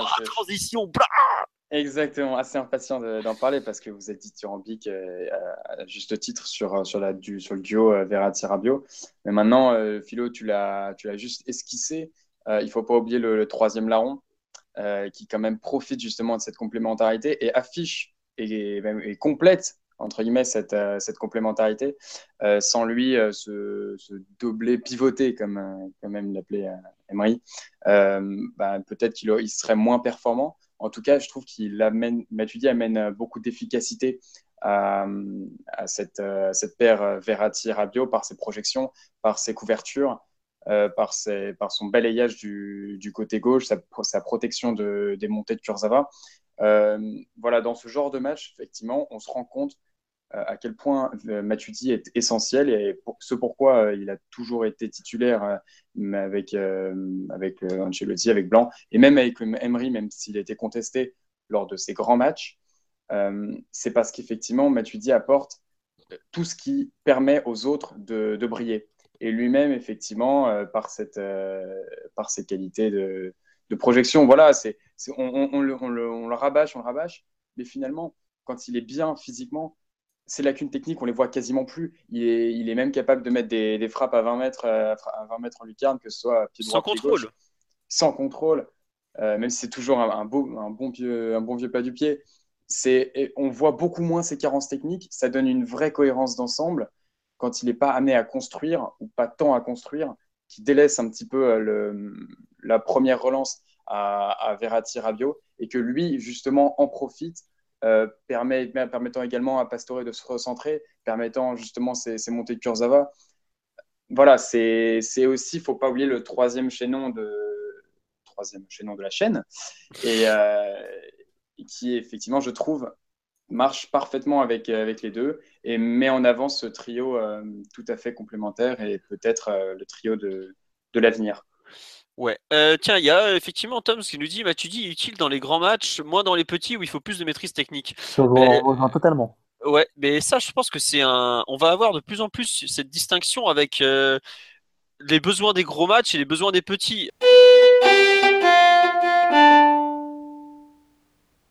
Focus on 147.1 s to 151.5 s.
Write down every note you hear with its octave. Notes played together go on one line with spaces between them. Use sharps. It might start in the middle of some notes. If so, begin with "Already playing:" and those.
B4
G4
F4
F4
D4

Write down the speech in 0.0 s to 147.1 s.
transition, Exactement, assez impatient d'en parler parce que vous êtes dithyrambique euh, à juste titre sur, sur, la, du, sur le duo euh, Verratti-Rabio. Mais maintenant, euh, Philo, tu l'as juste esquissé. il ne faut pas oublier le, troisième larron qui quand même profite justement de cette complémentarité et affiche et, et complète entre guillemets, cette, euh, cette complémentarité. Euh, sans lui, euh, ce, ce, doublé pivoté, comme, comme même l'appelait Emery, bah, peut-être qu'il il serait moins performant. En tout cas, je trouve qu'il amène, amène beaucoup d'efficacité à, cette, cette paire Verratti-Rabiot par ses projections, par ses couvertures. Par, ses, par, son balayage du, du côté gauche, sa, sa protection de, des montées de Kurzawa. Euh, voilà, dans ce genre de match, effectivement, on se rend compte euh, à quel point euh, Matuidi est essentiel et ce pourquoi il a toujours été titulaire avec, avec Ancelotti, avec Blanc et même avec Emery, même s'il a été contesté lors de ses grands matchs. c'est parce qu'effectivement, Matuidi apporte tout ce qui permet aux autres de, de briller. Et lui-même, effectivement, par, cette, par ses qualités de, de projection. Voilà, c'est, on, on, le, on, le, on, le, rabâche, on le rabâche, mais finalement, quand il est bien physiquement, ces lacunes techniques, on les voit quasiment plus. Il est, il est même capable de mettre des, des, frappes à 20 mètres, euh, à 20 mètres en lucarne, que ce soit pied droit, sans contrôle. sans contrôle, euh, même si c'est toujours un, un, beau, un, bon vieux, un bon vieux plat du pied. C'est, on voit beaucoup moins ces carences techniques. Ça donne une vraie cohérence d'ensemble quand il n'est pas amené à construire ou pas tant à construire, qui délaisse un petit peu euh, le, la première relance à, à Verratti Rabiot et que lui, justement, en profite, euh, permet, permettant également à Pastore de se recentrer, permettant justement ces, montées de Kurzawa. Voilà, c'est aussi, il faut pas oublier le troisième chaînon de, troisième chaînon de la chaîne, et, euh, qui effectivement, je trouve, marche parfaitement avec, avec les deux et met en avant ce trio euh, tout à fait complémentaire et peut-être le trio de, de l'avenir. Ouais. Euh, tiens, il y a effectivement Tom qui nous dit bah, tu dis utile dans les grands matchs, moins dans les petits où il faut plus de maîtrise technique. Je rejoins totalement. Ouais, mais ça, je pense que c'est un. On va avoir de plus en plus cette distinction avec euh, les besoins des gros matchs et les besoins des petits.